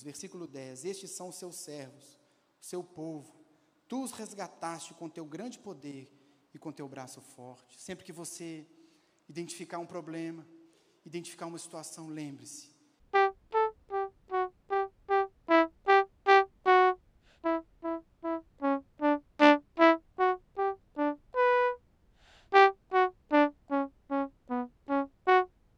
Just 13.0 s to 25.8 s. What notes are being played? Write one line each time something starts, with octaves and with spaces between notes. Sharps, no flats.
G4
A4
G4
F#4
G4
G4
E4
G4
G4
F#4
E4
E4
E4
C#4
D4
D4
E4
F#4
G4
D4
B4
G4
F#4
D4
C#4
C#4
B3
C#4
F#4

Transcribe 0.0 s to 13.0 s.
Versículo 10: Estes são os seus servos, o seu povo. Tu os resgataste com teu grande poder e com teu braço forte. Sempre que você identificar um problema, identificar uma situação, lembre-se: